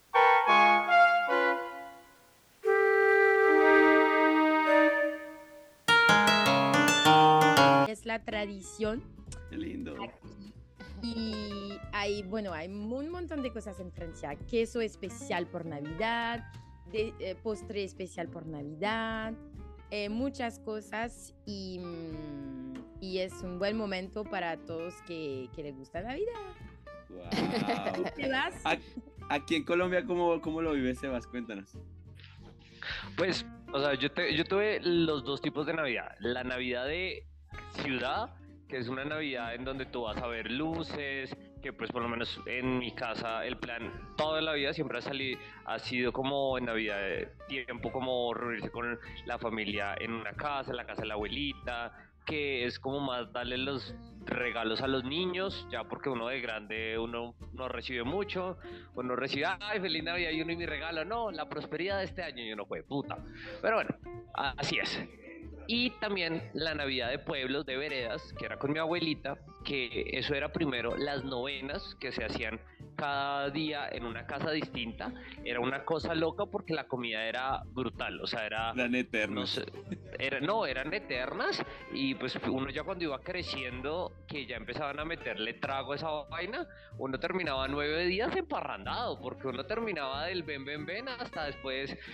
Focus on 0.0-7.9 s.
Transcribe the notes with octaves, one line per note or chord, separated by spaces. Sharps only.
A#4 B4 G5 A5 C#6
G#3 F4 G#5 C#6
F5
C#4 F4 B4 B5
G4 A4
D#4
D5
A#4
G#3
E5
C#3
D4
A5
D#3
D4
C#3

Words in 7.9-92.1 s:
es la tradición Qué lindo. y hay bueno hay un montón de cosas en Francia queso especial por Navidad de, eh, postre especial por Navidad eh, muchas cosas y, y es un buen momento para todos que, que les gusta Navidad Wow. ¿Te vas? Aquí en Colombia, ¿cómo, cómo lo vive Sebas? Cuéntanos. Pues, o sea, yo, te- yo tuve los dos tipos de Navidad. La Navidad de ciudad, que es una Navidad en donde tú vas a ver luces, que pues por lo menos en mi casa el plan toda la vida siempre ha salido, ha sido como en Navidad de tiempo, como reunirse con la familia en una casa, en la casa de la abuelita, que es como más darle los regalos a los niños, ya porque uno de grande uno no recibe mucho, uno recibe, ay, feliz Navidad y uno y mi regalo, no, la prosperidad de este año y uno fue puta. Pero bueno, así es. Y también la Navidad de pueblos, de veredas, que era con mi abuelita, que eso era primero las novenas que se hacían cada día en una casa distinta. Era una cosa loca porque la comida era brutal, o sea, era... Eran No, eternos. sé, era, no, eran eternas y pues uno ya cuando iba creciendo, que ya empezaban a meterle trago a esa vaina, uno terminaba nueve días emparrandado, porque uno terminaba del ven, ven, ven hasta después